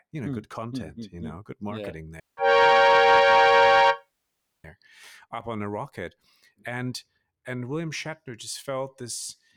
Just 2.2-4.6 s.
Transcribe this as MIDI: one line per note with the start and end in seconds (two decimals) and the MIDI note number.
2.40 3.90 70
2.40 3.90 73
2.40 3.90 79